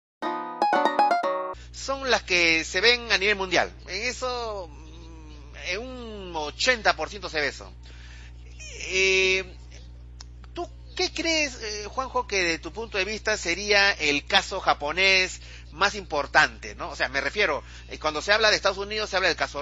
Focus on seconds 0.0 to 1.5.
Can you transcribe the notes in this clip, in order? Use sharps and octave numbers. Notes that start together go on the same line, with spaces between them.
F3 B3 D#4
G#5
F#3 B3 D4 F#5
A#5
G#5
F5
D#3 F#3